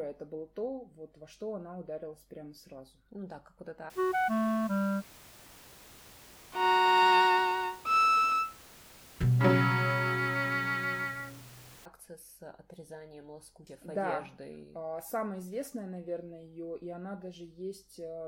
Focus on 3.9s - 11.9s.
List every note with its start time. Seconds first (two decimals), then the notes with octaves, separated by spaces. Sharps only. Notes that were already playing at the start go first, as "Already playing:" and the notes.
3.97 F#4
4.13 F#5
4.29 A3
4.69 G3
6.56 F#4 A#5
7.88 E6
9.20 B2 G3
9.41 C#3 F#3 C#4